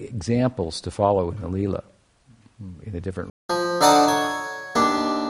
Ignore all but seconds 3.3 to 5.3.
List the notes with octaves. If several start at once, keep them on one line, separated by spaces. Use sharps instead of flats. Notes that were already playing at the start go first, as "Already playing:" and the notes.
F3
D3 D#4 D5 F#5 A5 D#6
C#5
D#2 D4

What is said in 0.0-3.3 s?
examples to follow in the Leela, hmm, in the different